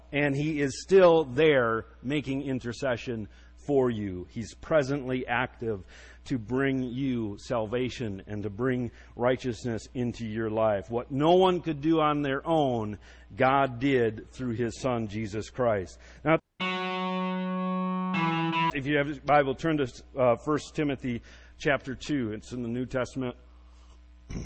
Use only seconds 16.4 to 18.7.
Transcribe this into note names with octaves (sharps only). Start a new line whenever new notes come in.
F#3
E3
E3